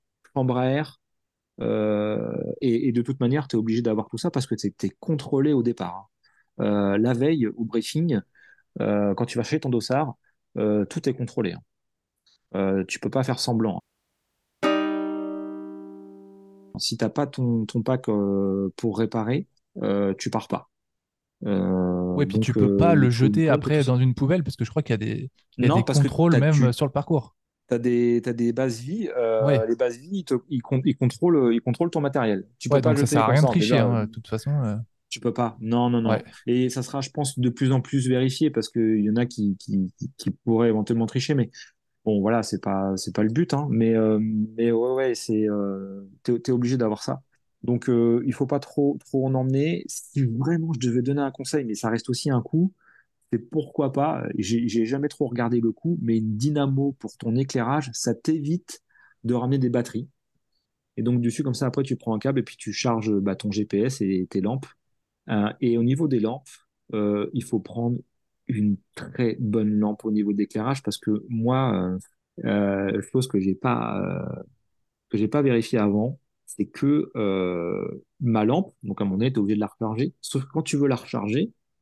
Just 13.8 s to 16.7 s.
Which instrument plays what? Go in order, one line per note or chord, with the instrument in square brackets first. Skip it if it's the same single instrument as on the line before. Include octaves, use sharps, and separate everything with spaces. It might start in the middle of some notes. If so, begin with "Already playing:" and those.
[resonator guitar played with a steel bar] G3 D#4 D5